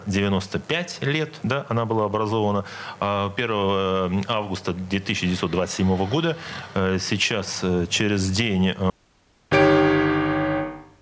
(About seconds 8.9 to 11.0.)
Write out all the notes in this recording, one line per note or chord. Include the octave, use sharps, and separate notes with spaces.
G1 D#3 G4 C#5 D7